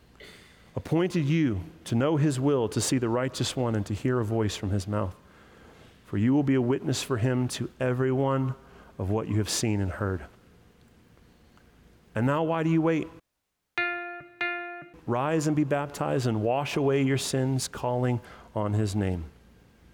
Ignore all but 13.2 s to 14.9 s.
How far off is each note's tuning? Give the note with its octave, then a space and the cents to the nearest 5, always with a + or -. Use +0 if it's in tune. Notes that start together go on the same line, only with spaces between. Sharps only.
F4 +0
F4 +0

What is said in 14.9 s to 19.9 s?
Rise and be baptized and wash away your sins, calling on his name.